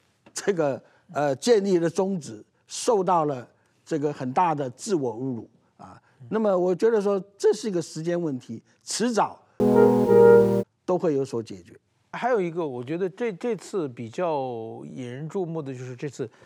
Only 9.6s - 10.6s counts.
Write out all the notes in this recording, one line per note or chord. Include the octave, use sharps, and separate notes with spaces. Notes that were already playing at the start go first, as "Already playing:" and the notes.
Already playing: B2 G#3
G#4 A#4
A#2 G3 G#4 A#4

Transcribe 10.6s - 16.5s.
都会有所解决。还有一个，我觉得这这次比较引人注目的就是这次。